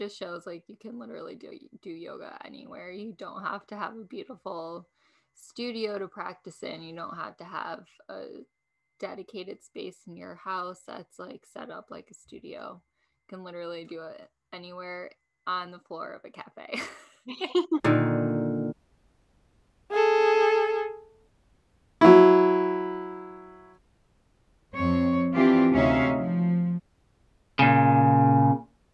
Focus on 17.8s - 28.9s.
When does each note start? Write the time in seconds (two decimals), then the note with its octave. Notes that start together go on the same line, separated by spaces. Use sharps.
17.84 A#2 D3 D#3
19.92 G#4 A4
22.01 F#3 E4
24.74 F2 C4 C#5
25.35 E3 C4 D4 F4 G4
25.73 D2 C3 C#4 D#4 E5 F5
26.18 F3
27.59 A#2 C#3